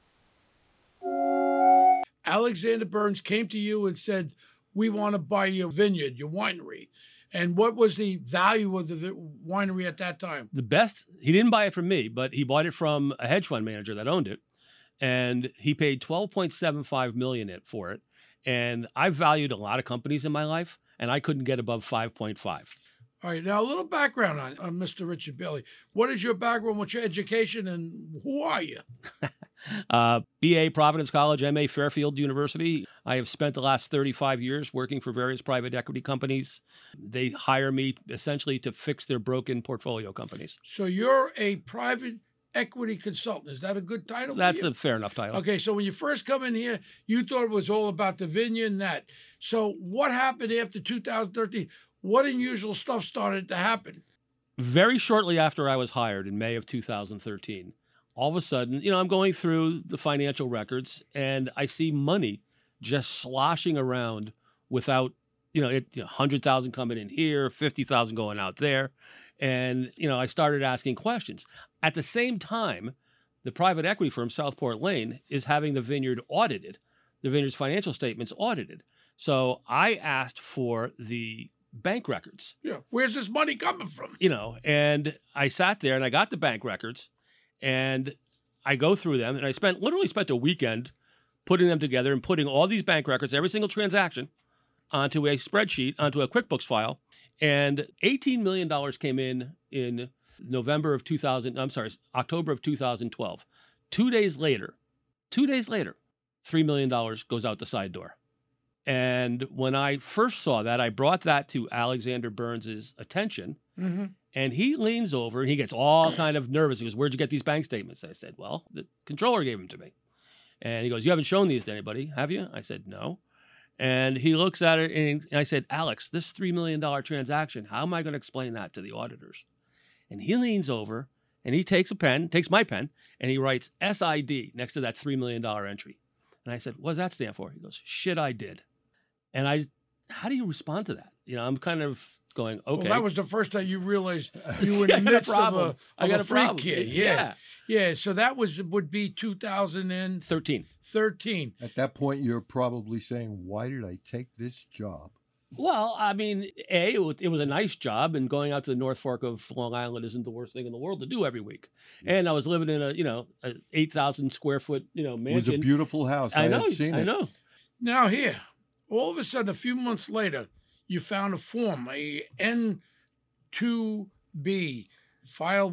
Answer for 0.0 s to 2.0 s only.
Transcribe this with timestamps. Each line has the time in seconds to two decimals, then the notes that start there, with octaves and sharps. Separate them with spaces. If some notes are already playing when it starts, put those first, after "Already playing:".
1.03 C#4 F#4 F5
1.57 F#5